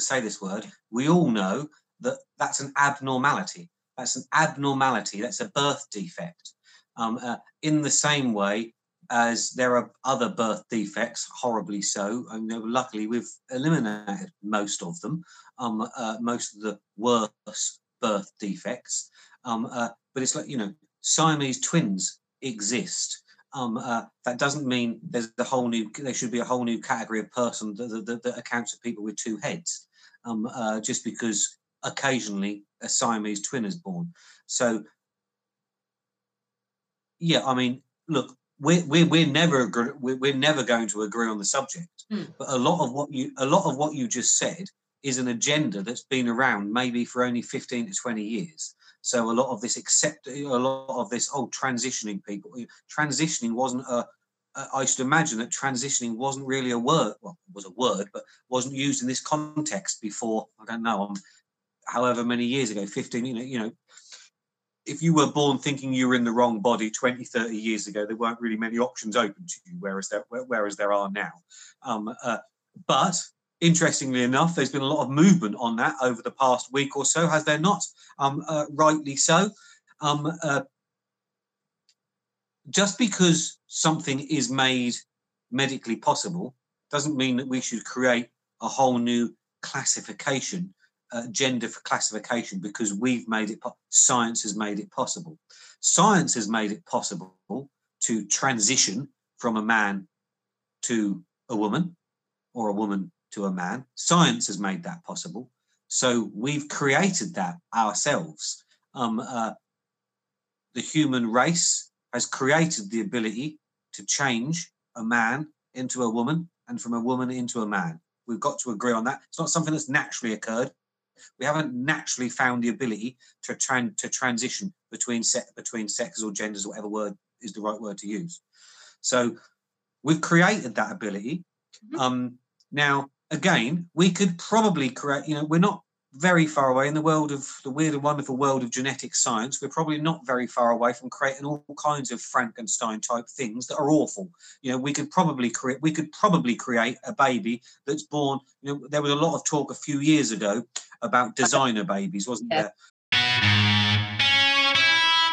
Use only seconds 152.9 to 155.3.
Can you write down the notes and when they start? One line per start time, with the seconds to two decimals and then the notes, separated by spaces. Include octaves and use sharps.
153.13 B3 F#4
153.43 G#2
154.20 C#4
154.76 E4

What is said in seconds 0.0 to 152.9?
say this word, we all know that that's an abnormality. That's an abnormality. That's a birth defect. Um, uh, in the same way as there are other birth defects, horribly so. I mean, luckily, we've eliminated most of them, um, uh, most of the worst birth defects. Um, uh, but it's like, you know, Siamese twins exist. Um, uh, that doesn't mean there's a whole new, there should be a whole new category of person that, that, that accounts for people with two heads, um, uh, just because occasionally a Siamese twin is born. So, yeah, I mean, look, we're, we're, we're never agree, we're, we're never going to agree on the subject. Mm. But a lot of what you a lot of what you just said is an agenda that's been around maybe for only 15 to 20 years. So a lot of this accept a lot of this oh transitioning people transitioning wasn't a I should imagine that transitioning wasn't really a word. Well, it was a word, but wasn't used in this context before. I don't know. Um, however many years ago, 15. You know, you know, if you were born thinking you were in the wrong body 20 30 years ago there weren't really many options open to you whereas there whereas there are now um, uh, but interestingly enough there's been a lot of movement on that over the past week or so has there not um, uh, rightly so um, uh, just because something is made medically possible doesn't mean that we should create a whole new classification uh, gender for classification because we've made it, science has made it possible. Science has made it possible to transition from a man to a woman or a woman to a man. Science has made that possible. So we've created that ourselves. Um, uh, the human race has created the ability to change a man into a woman and from a woman into a man. We've got to agree on that. It's not something that's naturally occurred we haven't naturally found the ability to tran- to transition between se- between sexes or genders, or whatever word is the right word to use. So we've created that ability. Mm-hmm. Um, now, again, we could probably create. You know, we're not very far away in the world of the weird and wonderful world of genetic science. We're probably not very far away from creating all kinds of Frankenstein type things that are awful. You know, we could probably create we could probably create a baby that's born. You know, there was a lot of talk a few years ago about designer babies, wasn't yeah. there?